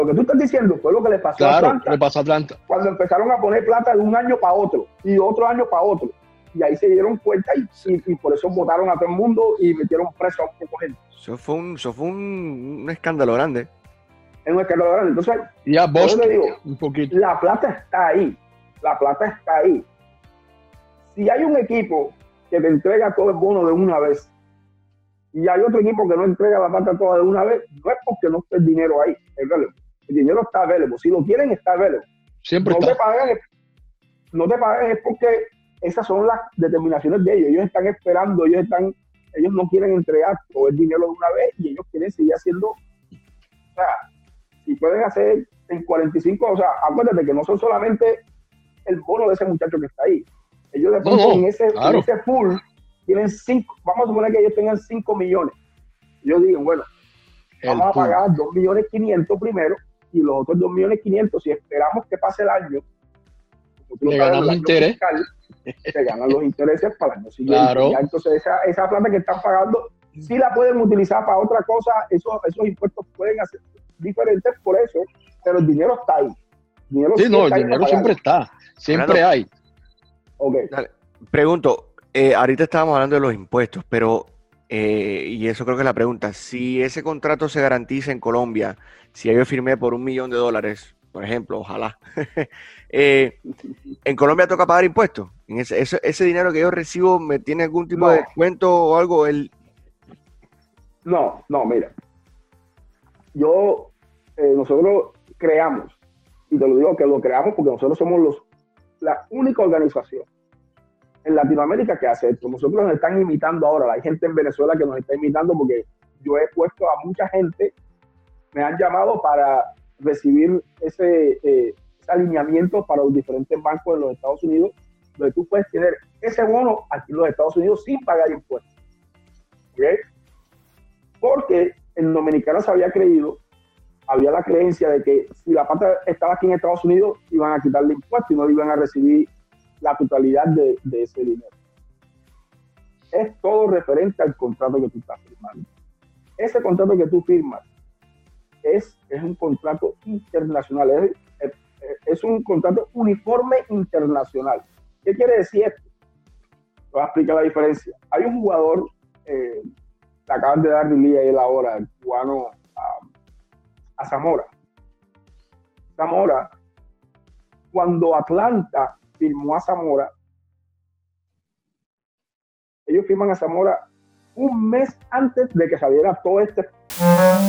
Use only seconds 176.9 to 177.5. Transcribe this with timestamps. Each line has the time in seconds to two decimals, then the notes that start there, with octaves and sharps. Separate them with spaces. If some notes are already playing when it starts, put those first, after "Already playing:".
176.99 F3
177.16 F#3
177.33 G3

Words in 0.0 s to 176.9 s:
Lo que tú estás diciendo fue lo que le pasó a Atlanta. le pasó a Atlanta. Cuando empezaron a poner plata de un año para otro y otro año para otro. Y ahí se dieron cuenta y, por eso votaron a todo el mundo y metieron preso a un poco gente. Eso fue un, eso fue un, escándalo grande. Es un escándalo grande. Entonces, ya vos digo, un poquito. la plata está ahí. La plata está ahí. Si hay un equipo que te entrega todo el bono de una vez y hay otro equipo que no entrega la plata toda de una vez, no es porque no esté el dinero ahí, el dinero está available, si lo quieren está available. Siempre no Te pagan, no te pagan es porque esas son las determinaciones de ellos, ellos están esperando, ellos están, ellos no quieren entregar todo el dinero de una vez y ellos quieren seguir haciendo, o sea, si pueden hacer en 45, o sea, acuérdate que no son solamente el bono de ese muchacho que está ahí, ellos le ponen en, ese, en ese pool tienen cinco, vamos a suponer que ellos tengan 5 millones. Yo digo, bueno, vamos a pagar 2 millones 500 primero y los otros 2 millones 500, si esperamos que pase el año, le ganan los intereses. se ganan los intereses para el año siguiente. entonces esa, esa plata que están pagando, si la pueden utilizar para otra cosa, esos, esos impuestos pueden hacer diferentes por eso, pero el dinero está ahí. sí, no, el dinero siempre está, siempre hay. Ok. Pregunto, eh, ahorita estábamos hablando de los impuestos, pero, eh, y eso creo que es la pregunta, si ese contrato se garantiza en Colombia, si yo firmé por un millón de dólares, por ejemplo, ojalá, eh, ¿en Colombia toca pagar impuestos? ¿En ese, ese, dinero que yo recibo me tiene algún tipo de descuento o algo? El... No, no, mira. Yo, nosotros creamos, y te lo digo que lo creamos porque nosotros somos los, la única organización en Latinoamérica que hace esto. Nosotros nos están imitando ahora. Hay gente en Venezuela que nos está imitando porque yo he puesto a mucha gente, me han llamado para recibir ese, eh, alineamiento para los diferentes bancos de los Estados Unidos, donde tú puedes tener ese bono aquí en los Estados Unidos sin pagar impuestos. Porque en Dominicana se había creído, había la creencia de que si la pata estaba aquí en Estados Unidos, iban a quitarle impuestos y no iban a recibir la totalidad de, ese dinero. Es todo referente al contrato que tú estás firmando. Ese contrato que tú firmas es, es un contrato internacional. eh, es un contrato uniforme internacional. ¿Qué quiere decir esto? Voy a explicar la diferencia. Hay un jugador, eh, acaban de dar y él ahora, el cubano a Zamora. Zamora, cuando Atlanta firmó a Zamora, ellos firman a Zamora un mes antes de que saliera todo este